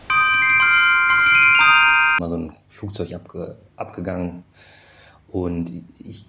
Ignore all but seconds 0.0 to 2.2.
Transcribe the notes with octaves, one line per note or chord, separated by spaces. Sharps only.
C6 D#6 G6 D7
D7
C7
D7
C6 F6
C6 F6 C7
D7
D#7
D7
F7
A#5 D#6 G6 D#7